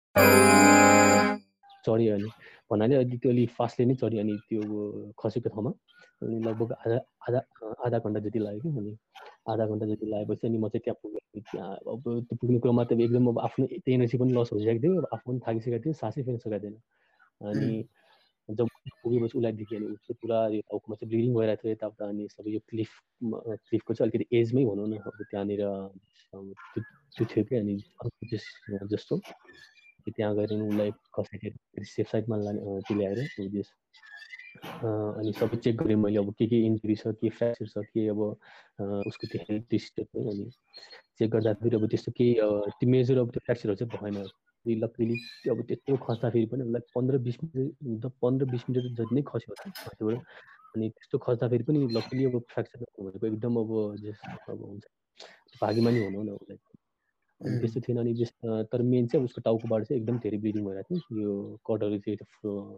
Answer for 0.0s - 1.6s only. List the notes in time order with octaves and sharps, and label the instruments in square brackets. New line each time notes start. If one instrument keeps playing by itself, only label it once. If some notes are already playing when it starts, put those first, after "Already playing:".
[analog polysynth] G2 D7 D#7 [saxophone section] G#3 C4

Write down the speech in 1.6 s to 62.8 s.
चढेँ अनि। भन्नाले अहिले त्यो अलिक फास्टले नै चढेँ अनि त्यो खसेको ठाउँमा। अनि लगभग आधा आधा आधा घन्टा जति लाग्यो कि अनि आधा घन्टा जति लागेपछि अनि म चाहिँ त्यहाँ पुगेँ त्यहाँ अब त्यो पुग्ने क्रममा त एकदम अब आफ्नो एनर्जी पनि लस भइसकेको थियो आफू पनि थाकिसकेको थियो सासै फेर्न सकेको थिएन। अनि जब पुगेपछि उसलाई देखेँ अनि उसले पुरा यो टाउकोमा चाहिँ ब्लिडिङ भइरहेको थियो यताउता अनि सबै यो क्लिफ क्लिफको चाहिँ अलिकति एजमै भनौँ न अब त्यहाँनिर त्यो थियो कि अनि जस्तो त्यहाँ गएर उसलाई कसैले सेफ साइडमा लाने ल्याएर उदेश अनि सबै चेक गरेँ मैले अब के के इन्जुरी छ के फ्रेक्चर छ के अब उसको त्यो हेल्थ स्टेट अनि चेक गर्दाखेरि अब त्यस्तो केही मेजर अब त्यो फ्रेक्चरहरू चाहिँ भएन लक्कीली अब त्यत्रो खस्दाखेरि पनि उसलाई पन्ध्र बिस मिनट पन्ध्र बिस मिनट जति नै खस्यो खस्योबाट। अनि त्यस्तो खस्दाखेरि पनि लक्कीली अब फ्रेक्चर भनेको एकदम अब अब हुन्छ। भागीमा नि हुनु न उसलाई। त्यस्तो थिएन अनि तर मेन चाहिँ उसको टाउकोबाट चाहिँ एकदम धेरै ब्लिडिङ भइरहेको थियो। यो कटहरू चाहिँ